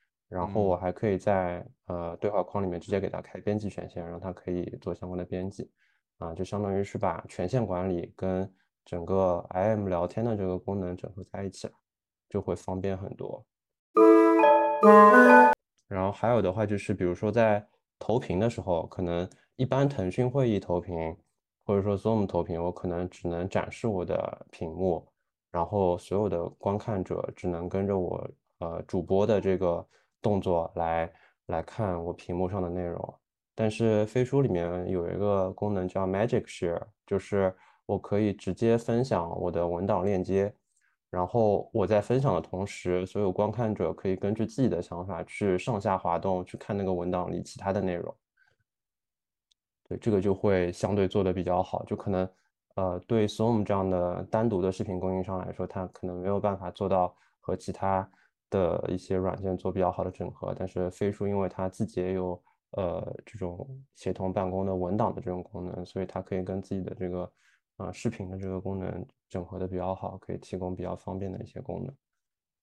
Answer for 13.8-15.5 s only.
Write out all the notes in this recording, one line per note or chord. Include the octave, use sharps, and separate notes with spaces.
E4 A4
D5 A5
G#3 A4
B3
D5 A5